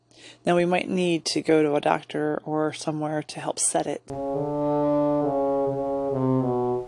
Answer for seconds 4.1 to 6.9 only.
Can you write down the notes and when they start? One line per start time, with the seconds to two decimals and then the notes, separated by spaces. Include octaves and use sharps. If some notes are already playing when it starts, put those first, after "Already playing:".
Already playing: C#3
4.35 D3
5.24 C#3
5.68 C#3
6.12 C3
6.42 B2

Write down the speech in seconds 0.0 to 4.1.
Now we might need to go to a doctor or somewhere to help set it